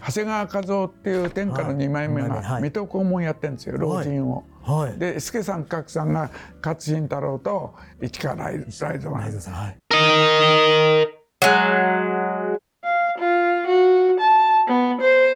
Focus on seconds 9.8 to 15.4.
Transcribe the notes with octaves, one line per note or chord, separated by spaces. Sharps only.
A#4 D#5
F#3 G#3
F5
F4
F#4
A5
B3
C5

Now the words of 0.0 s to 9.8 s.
長谷川一夫っていう天下の2枚目はい。が水戸黄門やってるんですよ老人を。はい。で助さん格さんが勝新太郎と市川ライライさんはい。